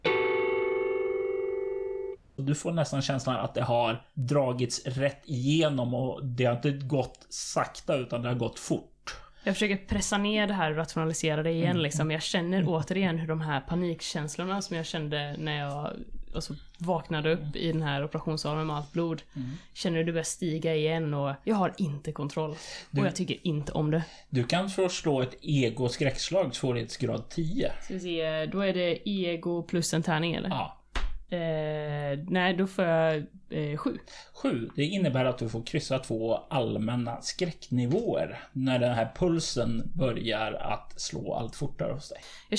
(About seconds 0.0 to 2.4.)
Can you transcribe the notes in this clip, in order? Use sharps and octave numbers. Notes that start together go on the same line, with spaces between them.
F#4 G4 A4 B4